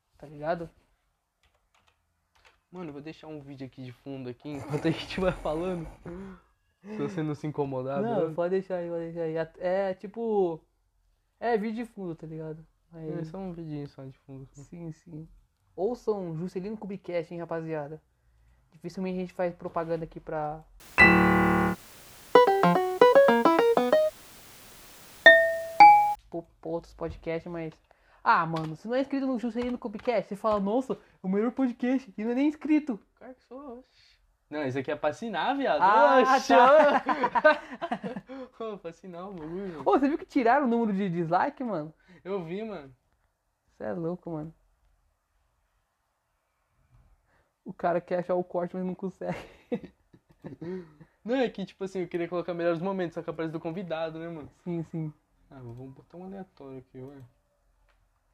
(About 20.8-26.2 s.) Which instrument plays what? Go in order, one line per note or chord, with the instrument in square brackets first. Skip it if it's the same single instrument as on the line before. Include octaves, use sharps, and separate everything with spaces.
[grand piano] D1 B6 E7
[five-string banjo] B4
G4
F3
F#4
B4
C#5
A#3
E4
A#4
B3
D#5
[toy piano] E5
G#5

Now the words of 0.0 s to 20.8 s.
Tá ligado? Mano, eu vou deixar um vídeo aqui de fundo aqui enquanto a gente vai falando. Se você não se incomodar, não, beleza? pode deixar aí, pode deixar aí. É tipo. É vídeo de fundo, tá ligado? Aí, É só um vidinho só de fundo. assim. sim, sim. Ouçam Juscelino Kubicast, hein, rapaziada. Dificilmente a gente faz propaganda aqui pra,